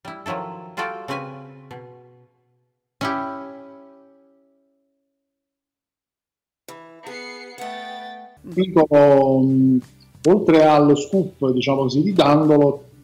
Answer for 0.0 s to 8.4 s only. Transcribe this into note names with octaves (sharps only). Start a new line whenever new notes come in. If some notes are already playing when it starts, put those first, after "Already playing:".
G3 E4
D#3 F3 F#3 E4 A4
G3 F4 F#4 A4 D5 G5
C#3 C4 C#4 B4 G#5
B2
C#4 E4 G4
E3
B3 G#4 C7 C#7
A3 B3 F#5 G5 A6